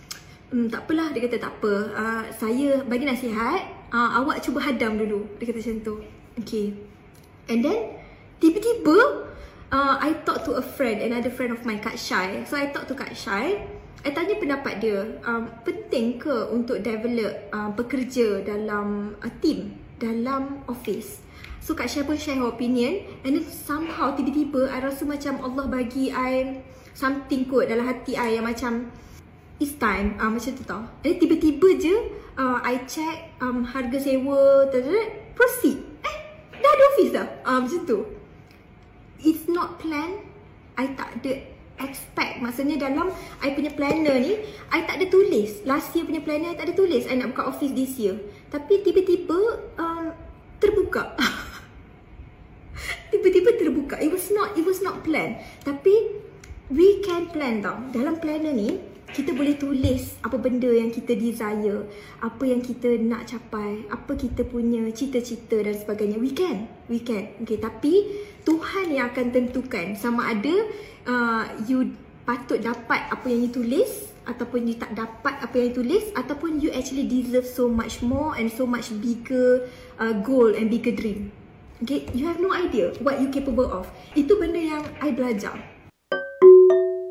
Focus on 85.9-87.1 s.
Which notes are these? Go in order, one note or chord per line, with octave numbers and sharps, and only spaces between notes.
C#5
F#4
E5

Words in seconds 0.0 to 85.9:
Hmm, tak apalah, dia kata tak apa. Uh, saya bagi nasihat, uh, awak cuba hadam dulu. Dia kata macam tu. Okay. And then, tiba-tiba, uh, I talk to a friend, another friend of mine, Kak Shai. So, I talk to Kak Shai. I tanya pendapat dia, um, penting ke untuk develop uh, bekerja dalam a team, dalam office? So Kak Syah pun share her opinion. And then somehow tiba-tiba I rasa macam Allah bagi I Something kot dalam hati I yang macam It's time. Uh, Macam tu tau. And tiba-tiba je uh, I check um, harga sewa Proceed. Eh dah ada office dah. Uh, Macam tu. It's not plan I tak ada expect. Maksudnya dalam I punya planner ni I tak ada tulis. Last year punya planner I tak ada tulis. I nak buka office this year. Tapi tiba-tiba um, Terbuka tiba-tiba terbuka. It was not it was not plan. Tapi we can plan tau. Dalam planner ni kita boleh tulis apa benda yang kita desire, apa yang kita nak capai, apa kita punya cita-cita dan sebagainya. We can. We can. Okay, tapi Tuhan yang akan tentukan sama ada uh, you patut dapat apa yang you tulis ataupun you tak dapat apa yang you tulis ataupun you actually deserve so much more and so much bigger uh, goal and bigger dream. Okay, you have no idea what you capable of. Itu benda yang I belajar.